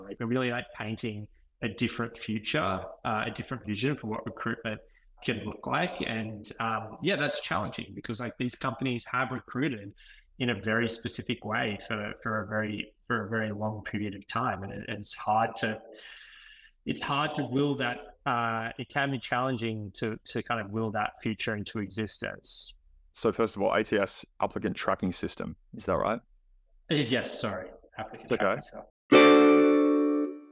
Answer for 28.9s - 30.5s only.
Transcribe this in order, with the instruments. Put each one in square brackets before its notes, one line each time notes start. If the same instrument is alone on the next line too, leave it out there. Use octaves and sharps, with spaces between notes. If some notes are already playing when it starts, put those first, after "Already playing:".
[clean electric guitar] D4 F#4 A4 C5 D5